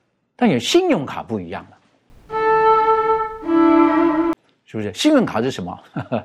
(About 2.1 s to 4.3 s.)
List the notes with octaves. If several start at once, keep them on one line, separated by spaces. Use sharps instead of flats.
A4
D4 E4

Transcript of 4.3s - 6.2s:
是不是？信用卡是什么？